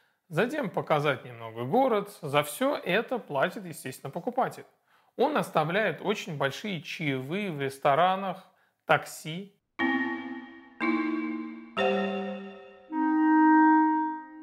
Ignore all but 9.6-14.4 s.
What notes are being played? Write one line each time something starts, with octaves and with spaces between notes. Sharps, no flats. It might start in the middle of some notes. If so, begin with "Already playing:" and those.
B3 C4 E4
A#3 D#4 E4
G3 G4 C5 C#5 F#5
C4 D#4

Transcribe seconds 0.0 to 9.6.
затем показать немного город. За все это платит, естественно, покупатель. Он оставляет очень большие чаевые в ресторанах, такси.